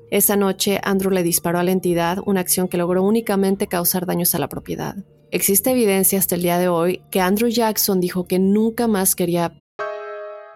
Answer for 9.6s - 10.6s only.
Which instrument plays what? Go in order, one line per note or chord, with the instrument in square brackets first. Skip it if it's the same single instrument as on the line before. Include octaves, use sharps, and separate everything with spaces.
[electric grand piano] G#4 D#5 E5 C#6 E6 G6